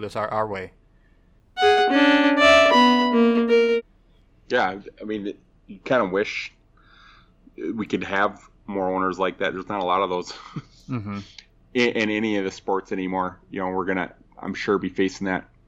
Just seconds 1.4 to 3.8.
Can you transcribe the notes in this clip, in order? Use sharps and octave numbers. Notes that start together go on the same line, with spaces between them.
G#4 F#5
C#4 D4
D5 E5
B3 B5
A#3
A#4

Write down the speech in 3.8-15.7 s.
Yeah, I mean, you kind of wish we could have more owners like that. There's not a lot of those. mm-hmm in, in any of the sports anymore. You know, we're gonna, I'm sure, be facing that